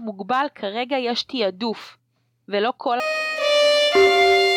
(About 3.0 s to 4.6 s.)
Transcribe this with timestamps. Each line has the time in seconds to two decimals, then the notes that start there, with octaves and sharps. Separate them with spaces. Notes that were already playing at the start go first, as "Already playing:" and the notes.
Already playing: D#5
3.41 D5
3.95 G4 F5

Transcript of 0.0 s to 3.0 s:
מוגבל כרגע יש תעדוף, ולא כל